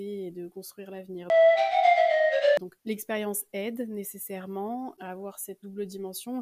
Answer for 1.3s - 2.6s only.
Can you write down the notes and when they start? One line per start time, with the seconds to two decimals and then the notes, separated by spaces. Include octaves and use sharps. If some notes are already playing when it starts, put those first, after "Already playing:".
Already playing: E5
1.57 G5
1.70 F#5
1.83 F5
1.96 E5
2.09 D#5
2.31 C#5
2.41 D5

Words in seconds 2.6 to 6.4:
Donc l'expérience aide nécessairement à avoir cette double dimension.